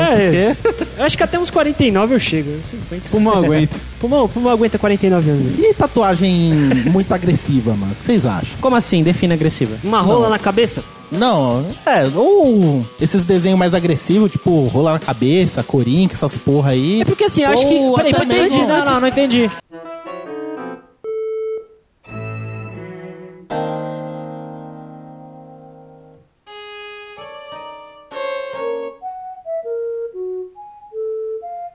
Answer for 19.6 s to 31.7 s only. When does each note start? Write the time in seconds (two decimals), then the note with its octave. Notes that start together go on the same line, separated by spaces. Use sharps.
19.71 E3
19.84 E4
20.05 F3 F#3 E4 C#5
20.25 D3 D#4
20.56 B2 F3 B3 C4 A4
21.04 A4
22.07 A1 A2 E6
22.70 E3 F#3
23.50 D#3 A#3 C4 D4 D#4
26.47 G#4
27.18 A4 C#5 D5
27.52 D#4 D#5
28.11 D4 F#4 A4 C5 C#5
28.53 A#3 C#4 D4 C#5
29.02 F#5
29.46 E5
29.64 A#4
30.14 F#4
30.56 G#5
30.93 A4
31.42 F5